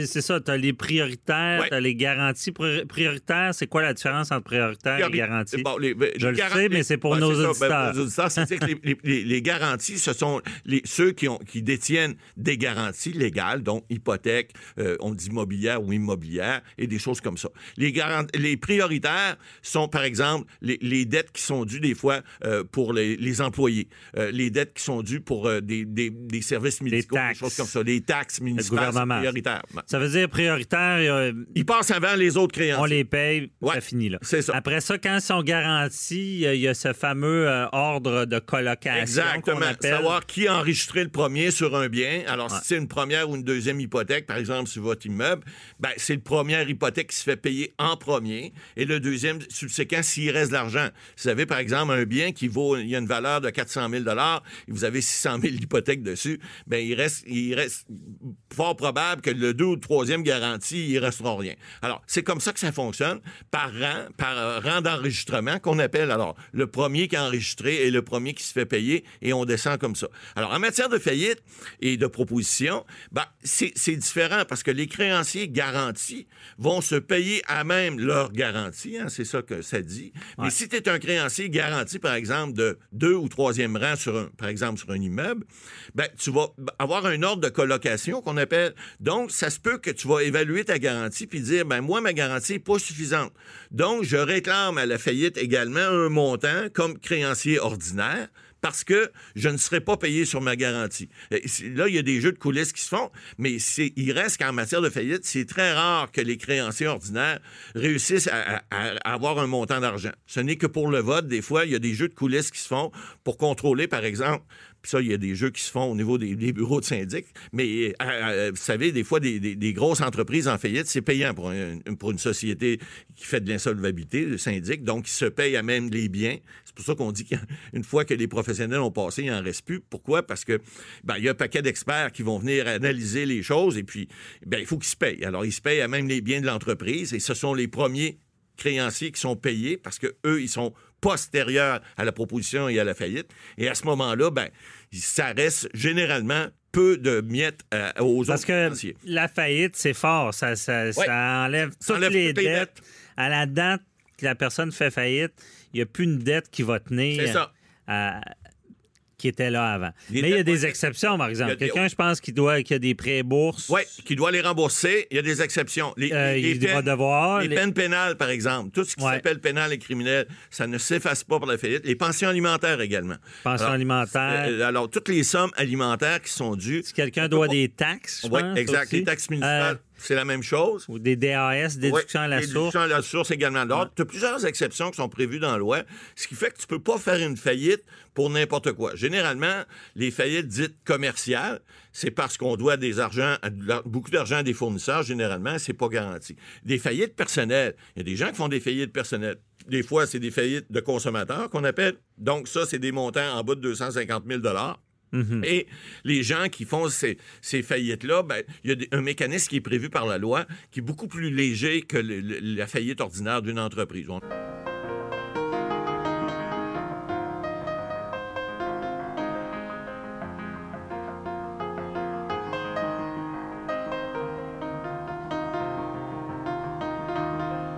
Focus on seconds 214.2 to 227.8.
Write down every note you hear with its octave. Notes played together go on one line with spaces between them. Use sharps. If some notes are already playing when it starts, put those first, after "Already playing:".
Already playing: A#1 G#3 A#4
C4 D#5
A#1
A#2 C5
A#2
A#4
A#2
C5
C4
D#3 A#4
G#3 F4
D#3 G#4
D#2 G#4
D#3 D#4
D#3
D#4
G#3
G#4
D#3
A#1 F4
A#1
G#2 F4
A#1
A#1 D#5
A#1
D#5
G#2
D#5
G#3
G#2 C5
G#2
C5
G#3
F4
G#1
C4 F4
G#1
G#3 D#4
C4
G#3
G#3
C4
G#3
F2
G#3
G#3
F2
A#3 F4
F2
A#3 F4
A#3
F2 G#4
F2
A#3 F4
A#3
G#2 G#4
D#3
C5
G#3
D#5
D#3
D#3
D#3
G#1
G#3
C4 D#5
D#3
C5
C4
A#4
D#2
C4
C4
D#4
D#2
F4
D#2
C2 F4
D#3
D#4
C2
F4
C3
D#3
C3
D#3
C3
D#2 F4
D#2
D#3 D#4
D#3
F4
D#2 D#4
D#3
F4
C4